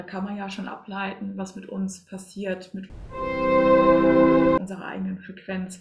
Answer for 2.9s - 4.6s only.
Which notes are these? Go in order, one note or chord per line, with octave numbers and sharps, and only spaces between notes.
E3 G3 C4 C5
C5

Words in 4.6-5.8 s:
unserer eigenen Frequenz,